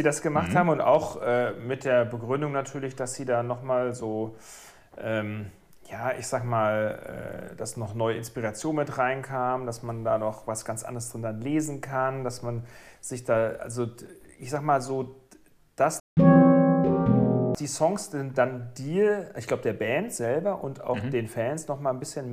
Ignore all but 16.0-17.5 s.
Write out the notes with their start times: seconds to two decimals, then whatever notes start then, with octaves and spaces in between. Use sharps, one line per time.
16.17 E3 F3 G3 C4 C#5
16.84 G4 A#4
17.06 B2 G#3 B3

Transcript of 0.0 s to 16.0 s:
sie das gemacht mhm. haben und auch äh, mit der Begründung natürlich, dass sie da nochmal so ähm, ja, ich sag mal, äh, dass noch neue Inspiration mit reinkam, dass man da noch was ganz anderes drin dann lesen kann, dass man sich da, also ich sag mal so, dass